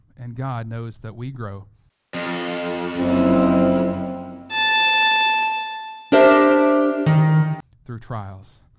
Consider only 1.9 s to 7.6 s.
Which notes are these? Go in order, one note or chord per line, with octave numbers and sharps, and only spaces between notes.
F2
F#1 C4 E4
A5
D4 G4 A#4 C5 E5
D#3